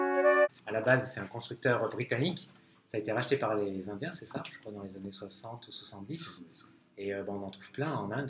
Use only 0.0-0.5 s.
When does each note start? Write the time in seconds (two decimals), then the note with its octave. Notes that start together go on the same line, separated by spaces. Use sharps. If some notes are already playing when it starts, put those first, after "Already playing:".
Already playing: C#4 F#4
0.13 C#5
0.23 D5